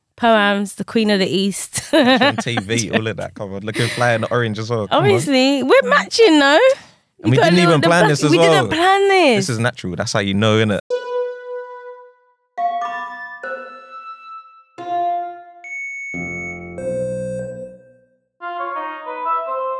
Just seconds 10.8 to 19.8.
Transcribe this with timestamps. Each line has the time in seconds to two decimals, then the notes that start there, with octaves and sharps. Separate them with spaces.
10.90 B4
12.58 F5 C#6
12.81 B5 D6 A6
13.43 C5 E6
14.78 F4
15.64 C#7
16.14 F1 F2
16.78 B1 C5
18.42 F4
18.59 C#5
18.75 D#4
19.06 B4
19.25 E5
19.47 C5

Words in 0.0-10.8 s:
Poems, the Queen of the East. on TV, all of that. Come on, looking fly in the orange as well. Come on. Obviously, we're matching though. And we didn't little- even plan this as we well. didn't plan this. This is natural. That's how you know, innit?